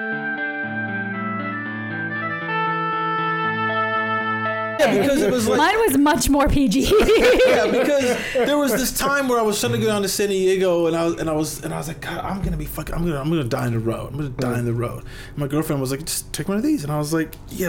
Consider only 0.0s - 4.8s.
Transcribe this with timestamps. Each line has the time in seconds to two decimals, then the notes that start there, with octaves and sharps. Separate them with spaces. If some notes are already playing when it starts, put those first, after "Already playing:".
Already playing: A3 G5
0.12 D3
0.38 D4
0.63 A2
0.88 G3
1.14 A2 E5
1.39 D4 E5
1.52 D5
1.66 A2
1.90 E3 G5
2.10 D5
2.16 E3
2.22 E5
2.29 D5
2.41 E3
2.48 A4
2.67 E3 A4
2.93 E3
3.18 E3
3.44 A2
3.69 E5
3.95 A2
4.20 A2
4.45 E5